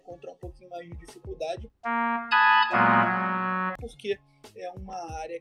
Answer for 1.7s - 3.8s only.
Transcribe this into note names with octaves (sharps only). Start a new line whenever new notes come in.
A#3
G#5 A5 B5 D#6 F#6 G#6
A#2 F#3 G#3 A#3 B3
F#3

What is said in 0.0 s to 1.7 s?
encontrar um pouquinho mais de dificuldade,